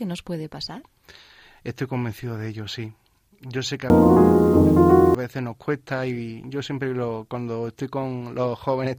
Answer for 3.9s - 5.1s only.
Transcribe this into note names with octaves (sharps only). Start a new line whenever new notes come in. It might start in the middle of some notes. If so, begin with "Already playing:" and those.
Already playing: F2 F3 A#3 B3 D#4 A#4
F4
F#4
G#3 G#4
F2 D#3 G#3
F4
F#4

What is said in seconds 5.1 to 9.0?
veces nos cuesta y yo siempre lo, cuando estoy con los jóvenes